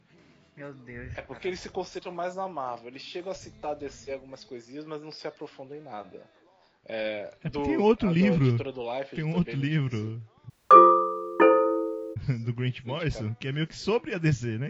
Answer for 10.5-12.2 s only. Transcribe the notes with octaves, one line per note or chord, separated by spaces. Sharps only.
F4 A4 C5 D6
E4 A4 C5